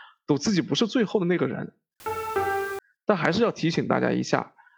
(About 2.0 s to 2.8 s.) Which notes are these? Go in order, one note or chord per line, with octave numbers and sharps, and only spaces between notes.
A4
G4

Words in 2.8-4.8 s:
但还是要提醒大家一下，